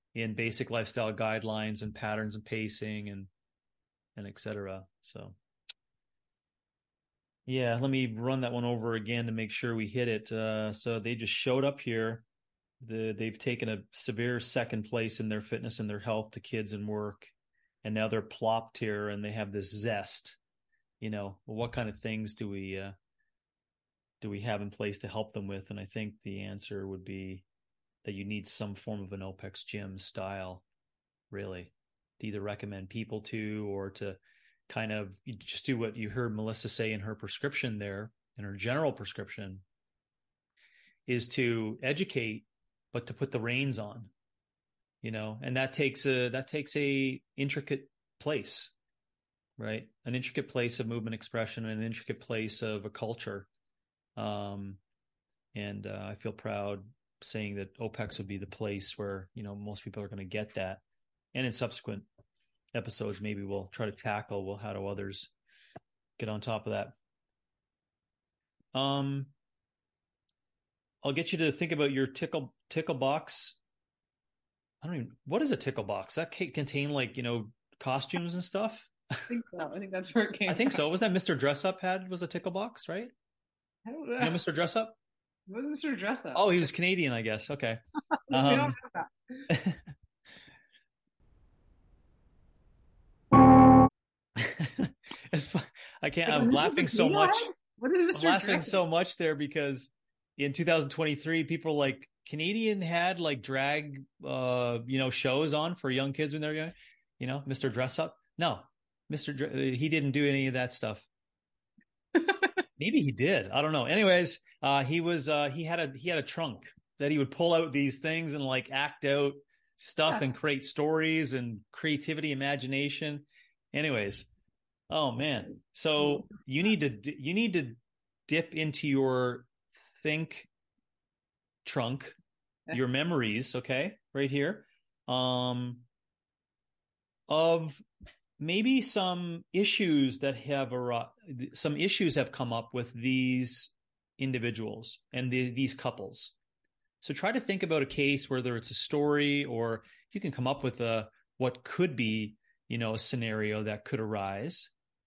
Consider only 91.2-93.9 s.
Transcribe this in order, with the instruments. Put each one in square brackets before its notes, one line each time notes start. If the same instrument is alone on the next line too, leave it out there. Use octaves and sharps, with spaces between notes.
[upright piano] D#1 C#6 [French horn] C4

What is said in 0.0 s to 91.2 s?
in basic lifestyle guidelines and patterns and pacing and and etc. So. Yeah, let me run that one over again to make sure we hit it. Uh, so they just showed up here. The, they've taken a severe second place in their fitness and their health to kids and work and now they're plopped here and they have this zest you know what kind of things do we uh, do we have in place to help them with? And i think the answer would be that you need some form of an opex gym style really to either recommend people to or to kind of just do what you heard melissa say in her prescription there in her general prescription is to educate but to put the reins on you know, and that takes a that takes a intricate place, right? An intricate place of movement expression, an intricate place of a culture. Um, and uh, I feel proud saying that OPEX would be the place where you know most people are going to get that. And in subsequent episodes, maybe we'll try to tackle well how do others get on top of that. Um, I'll get you to think about your tickle tickle box I don't even. What is a tickle box? That contain like you know costumes and stuff. I think so. I think that's where it came. I think from. so. Was that Mr. Dress Up had was a tickle box, right? I don't know. You know Mr. Dress Up? Was Mr. Dress Up? Oh, he was Canadian, I guess. Okay. we don't Um, have that.